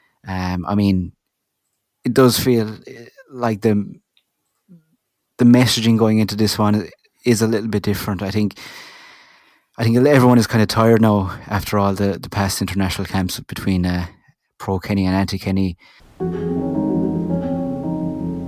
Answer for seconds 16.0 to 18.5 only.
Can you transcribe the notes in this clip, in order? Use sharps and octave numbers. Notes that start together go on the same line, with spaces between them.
F2 F#4
G#4
F2
C4
D#3 C#4
G#3 D#4
F2 F#4
F#4
F2 F4
F2 C#4
C4
F2
C#4
C#3
C4
F3 D#4
F2
F2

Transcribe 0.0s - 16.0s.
um, I mean, it does feel like the the messaging going into this one is a little bit different. I think. I think everyone is kind of tired now after all the, the past international camps between uh, pro Kenny and anti Kenny.